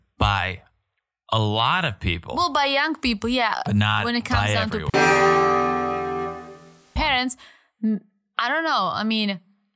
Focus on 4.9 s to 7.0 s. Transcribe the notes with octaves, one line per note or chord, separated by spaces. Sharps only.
E2 D3 G4